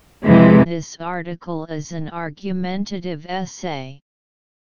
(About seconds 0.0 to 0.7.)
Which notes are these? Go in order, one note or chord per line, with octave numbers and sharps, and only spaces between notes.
F2 C3 E3 G#3